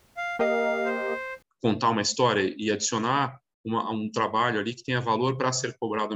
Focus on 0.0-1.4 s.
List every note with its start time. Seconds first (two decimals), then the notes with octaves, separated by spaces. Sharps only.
0.17 F5
0.39 A#3 G4 A#4 D#5 F5
0.85 C5